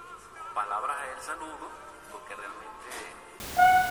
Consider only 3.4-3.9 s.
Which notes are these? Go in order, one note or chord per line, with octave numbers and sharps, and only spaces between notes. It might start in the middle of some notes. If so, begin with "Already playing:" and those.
F#5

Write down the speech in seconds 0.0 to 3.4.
palabras a él saludo, porque realmente